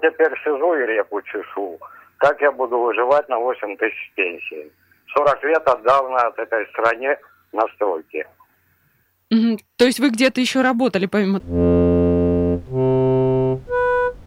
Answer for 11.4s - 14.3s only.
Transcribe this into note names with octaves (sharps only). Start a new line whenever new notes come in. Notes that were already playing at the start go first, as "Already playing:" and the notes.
F2
C3
B4